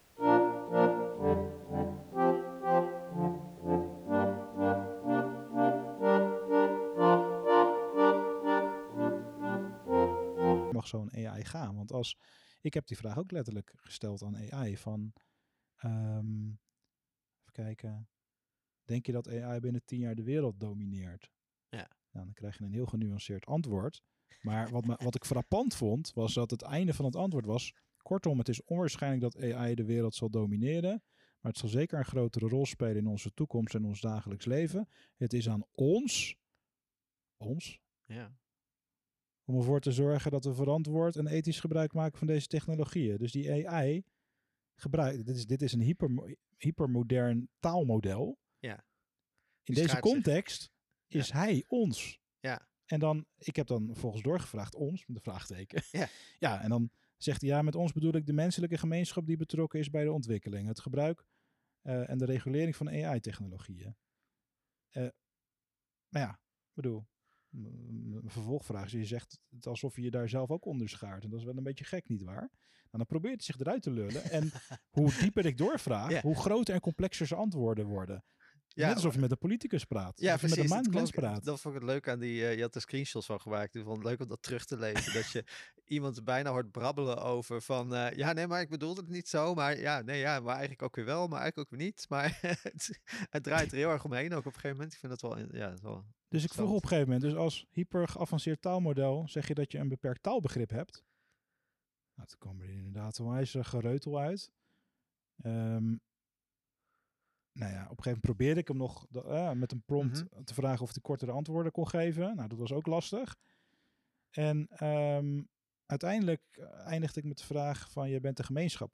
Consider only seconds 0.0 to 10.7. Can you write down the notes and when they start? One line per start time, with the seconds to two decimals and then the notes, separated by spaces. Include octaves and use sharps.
0.19 A#2 F3 D4 A#4
0.68 A#2 F3 D4 A#4
1.17 F2 D3 G3
1.64 F2 D3 G3
2.13 F3 C4 G4
2.61 F3 C4 G4
3.10 F2 D3 F3
3.58 F2 D3 F3
4.07 G2 G3 A#3 D4
4.55 G2 G3 A#3 D4
5.03 C3 A#3 D4
5.52 C3 A#3 D4
6.00 G3 D4 A#4
6.48 G3 D4 A#4
6.97 F3 D4 F4 A#4 D5
7.45 F3 D4 F4 A#4 D5
7.93 G3 D4 A#4 D5
8.42 G3 D4 A#4 D5
8.91 A#2 G3 D4
9.38 A#2 G3 D4
9.86 F2 F3 C4 A#4
10.36 F2 F3 C4 A#4